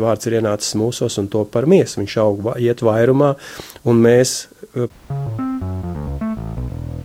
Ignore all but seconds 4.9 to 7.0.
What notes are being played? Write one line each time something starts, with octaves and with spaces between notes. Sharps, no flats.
C#3
A2
C4
F#2
F2
D2
C#2
A3
A1
B1
E1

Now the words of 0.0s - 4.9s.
vārds ir ienācis mūsos un to par miesu. Viņš aug, iet vairumā, un mēs eh,